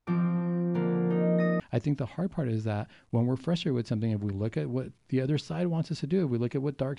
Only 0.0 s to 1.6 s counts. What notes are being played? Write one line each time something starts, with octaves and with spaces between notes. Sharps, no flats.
F3 C4 D6
D3 A#3
D#4
D#6 A#6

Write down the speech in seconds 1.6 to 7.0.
I think the hard part is that when we're frustrated with something, if we look at what the other side wants us to do, if we look at what dark